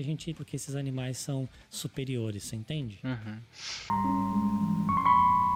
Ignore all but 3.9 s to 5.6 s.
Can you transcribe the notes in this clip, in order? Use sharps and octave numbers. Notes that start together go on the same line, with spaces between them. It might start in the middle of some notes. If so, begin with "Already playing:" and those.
Already playing: G#2 G3 A#5 C6
C#4
G#3
E3
F2 C#6
C6
B5 C#6
F2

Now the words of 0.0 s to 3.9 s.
a gente, porque esses animais são superiores, você entende? Uhum.